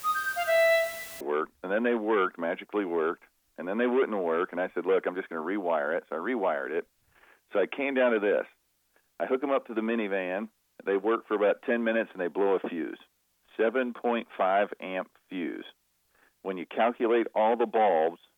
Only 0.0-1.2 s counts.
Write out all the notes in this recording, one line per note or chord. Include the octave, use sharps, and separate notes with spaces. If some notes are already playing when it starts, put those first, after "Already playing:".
D#6
G6
G6
F5
E5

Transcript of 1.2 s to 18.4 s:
work, and then they worked, magically worked, and then they wouldn't work. And I said, look, I'm just going to rewire it. So I rewired it. So I came down to this. I hook them up to the minivan. They work for about 10 minutes, and they blow a fuse. 7.5 amp fuse. When you calculate all the bulbs,